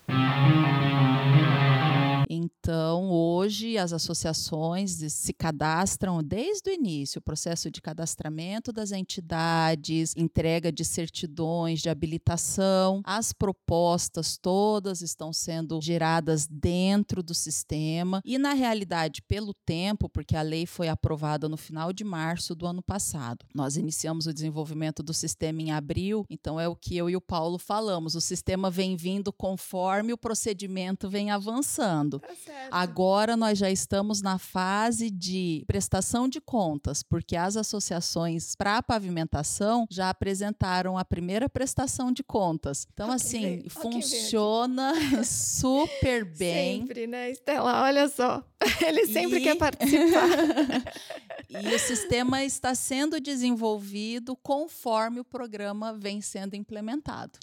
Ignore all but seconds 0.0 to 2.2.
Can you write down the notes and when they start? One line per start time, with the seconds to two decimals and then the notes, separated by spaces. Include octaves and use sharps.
0.10 C3
0.27 C#3
0.45 D#3
0.63 C#3
0.80 C#3
0.97 C3
1.14 C#3
1.32 D#3
1.43 C3
1.50 C#3
1.67 C3
1.81 D#3
1.91 C#3